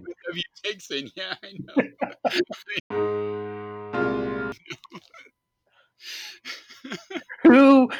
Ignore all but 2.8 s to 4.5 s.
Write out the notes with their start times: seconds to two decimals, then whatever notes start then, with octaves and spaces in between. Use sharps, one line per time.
2.90 G#2 G#3 D#4
3.93 C2 A#2 G#3 F4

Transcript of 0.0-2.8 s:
Franklin W. Dixon, yeah, I know. I